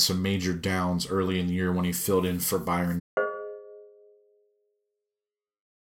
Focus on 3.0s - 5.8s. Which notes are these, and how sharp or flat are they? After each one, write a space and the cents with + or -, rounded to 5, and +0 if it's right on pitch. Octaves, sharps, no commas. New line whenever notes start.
G#4 +0 C5 -10 D#5 -15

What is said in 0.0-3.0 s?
some major downs early in the year when he filled in for Byron